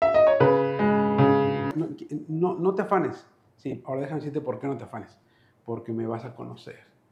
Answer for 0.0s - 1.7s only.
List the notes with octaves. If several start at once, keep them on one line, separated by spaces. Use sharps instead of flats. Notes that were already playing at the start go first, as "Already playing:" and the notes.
E5
D#5
C#5
C#3 B4
G#3
C#3